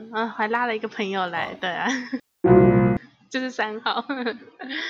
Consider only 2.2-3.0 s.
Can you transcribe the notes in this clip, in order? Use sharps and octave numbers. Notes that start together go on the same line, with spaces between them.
C2 A#2 F3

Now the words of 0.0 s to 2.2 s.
啊，还拉了一个朋友来，对啊，